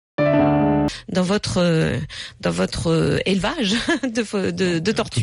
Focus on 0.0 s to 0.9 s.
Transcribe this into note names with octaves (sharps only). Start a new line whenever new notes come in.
D3 D5
E5
D4 D5
D2
G#3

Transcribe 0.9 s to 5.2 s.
dans votre, euh, dans votre euh, élevage de, fo- de, de tortues.